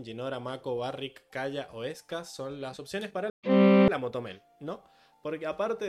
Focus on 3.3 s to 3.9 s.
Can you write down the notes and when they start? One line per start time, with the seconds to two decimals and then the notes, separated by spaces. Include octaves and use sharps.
3.47 G3 C4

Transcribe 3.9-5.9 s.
la Motomel, ¿no? Porque aparte